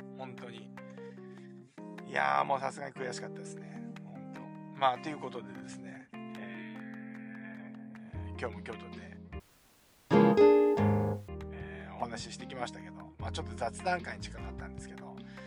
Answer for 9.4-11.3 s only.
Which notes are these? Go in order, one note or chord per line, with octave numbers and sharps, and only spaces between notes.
C#3 E3 F3 G#3 A#3
D4 G#4
D#2 G#2